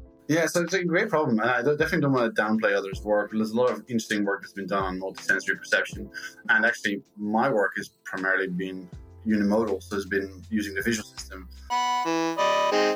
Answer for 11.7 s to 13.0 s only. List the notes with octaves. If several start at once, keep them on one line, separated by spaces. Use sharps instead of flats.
F#5 B5
E3
D5 D#5 B5
G#3 C4 D#4